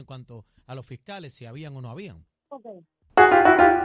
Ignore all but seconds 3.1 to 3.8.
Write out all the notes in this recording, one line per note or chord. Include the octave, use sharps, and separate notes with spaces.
F#4 G#4
F4 G4
E4 F#4
F4 G4